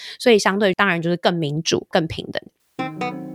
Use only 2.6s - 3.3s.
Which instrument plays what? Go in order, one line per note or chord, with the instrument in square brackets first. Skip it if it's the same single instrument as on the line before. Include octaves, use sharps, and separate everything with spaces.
[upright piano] D#3 [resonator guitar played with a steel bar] C4
[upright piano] F#3 [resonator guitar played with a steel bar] B3
[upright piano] C4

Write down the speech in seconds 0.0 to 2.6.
所以相对当然就是更民主、更平等。